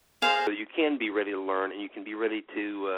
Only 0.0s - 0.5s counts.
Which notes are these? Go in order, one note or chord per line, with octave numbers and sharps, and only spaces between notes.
G#4 C5 D#5 F5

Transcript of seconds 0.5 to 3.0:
that you can be ready to learn and you can be ready to